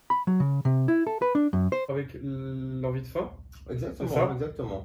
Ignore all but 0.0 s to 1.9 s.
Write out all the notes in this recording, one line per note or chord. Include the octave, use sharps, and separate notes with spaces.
B5
F#3
C#3
C3
E4
A4
B4
D4
F#2
C5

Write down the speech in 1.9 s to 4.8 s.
avec l'envie de faim. Exactement, ça exactement.